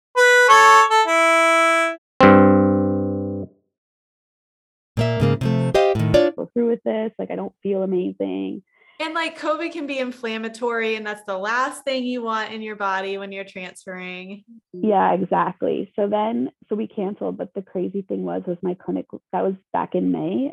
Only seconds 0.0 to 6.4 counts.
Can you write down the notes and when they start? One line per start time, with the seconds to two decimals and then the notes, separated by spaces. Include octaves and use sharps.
0.16 B4
0.49 A4 C#5
0.90 A4
1.08 E4
2.21 G2 C4
4.97 A#2 A#3 E5
5.20 G#2 C#3 A#3
5.41 C3 F3 A3
5.74 G4 C5 D#5 F5 G5
5.95 A2 D#3
6.14 D4 F4 C#5 D5